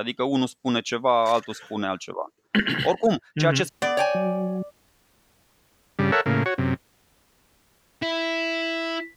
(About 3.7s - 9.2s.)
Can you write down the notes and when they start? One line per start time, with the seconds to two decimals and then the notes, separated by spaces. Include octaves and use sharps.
3.82 B3 D5
3.97 C#5 G5 G#5
4.14 F#3
5.99 G2 C#3 G3
6.12 A4 A#4 C#5 E5 F#5
6.26 A2 C#3 A#3
6.46 F#4 C#5
6.58 F#2 C3
8.02 E4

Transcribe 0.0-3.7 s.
Adică unul spune ceva, altul spune altceva. Oricum, ceea ce mhm.